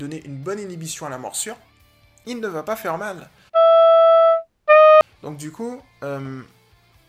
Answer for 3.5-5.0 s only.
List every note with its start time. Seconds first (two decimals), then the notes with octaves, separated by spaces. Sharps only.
3.55 E5
4.69 D#5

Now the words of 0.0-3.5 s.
donné, une bonne inhibition à la morsure, il ne va pas faire mal.